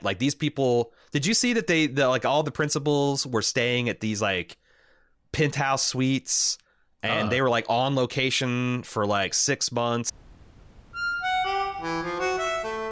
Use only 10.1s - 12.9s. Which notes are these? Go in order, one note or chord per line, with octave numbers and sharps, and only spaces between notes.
F6
F#5
G4
E3
F3
F#4
E5
A3